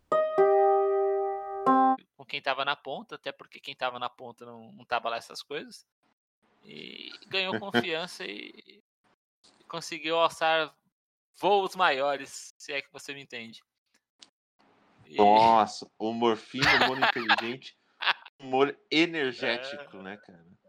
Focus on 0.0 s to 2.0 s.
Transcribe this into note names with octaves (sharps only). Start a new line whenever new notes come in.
D#5
G4
C4